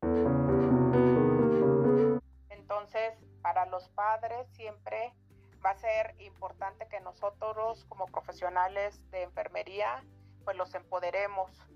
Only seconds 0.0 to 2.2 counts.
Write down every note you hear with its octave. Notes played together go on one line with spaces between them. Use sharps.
E2 A4
C#3
E2 G4
C3 F#4
B3 F#4
D#3 G#4
A#3 G4
C#3
B3 G#4
A4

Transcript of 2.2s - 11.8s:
Entonces, para los padres siempre va a ser importante que nosotros como profesionales de enfermería pues los empoderemos.